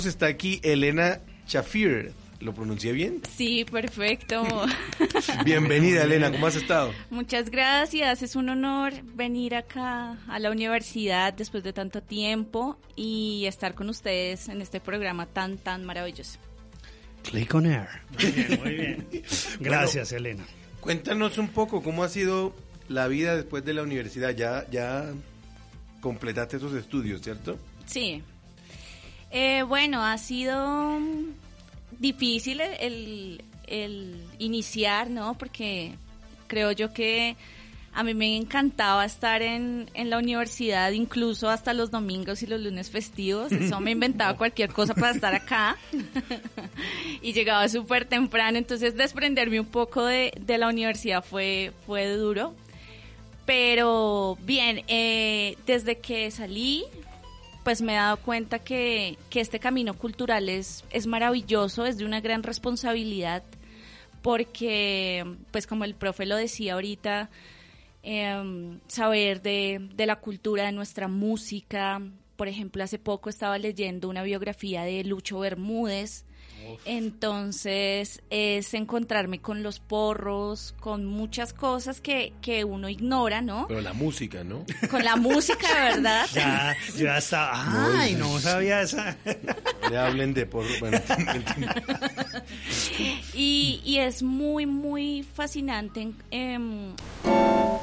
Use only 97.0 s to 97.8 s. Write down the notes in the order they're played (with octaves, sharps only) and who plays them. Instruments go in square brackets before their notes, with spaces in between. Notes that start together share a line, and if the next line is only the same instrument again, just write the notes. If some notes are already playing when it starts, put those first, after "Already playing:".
[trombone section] E3 C4 F4 [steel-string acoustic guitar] G3 A3 [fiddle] C#5 A5